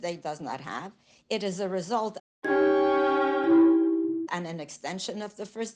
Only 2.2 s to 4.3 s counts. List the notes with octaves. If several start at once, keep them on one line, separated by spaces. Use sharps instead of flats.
C#4 D#4 G4 G5 G#6
E4